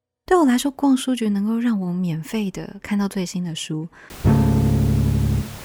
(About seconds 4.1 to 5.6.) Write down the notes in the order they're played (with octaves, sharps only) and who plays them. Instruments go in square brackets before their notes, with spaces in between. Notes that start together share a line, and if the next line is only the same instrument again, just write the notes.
[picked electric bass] C#2 G#2 C#3 A3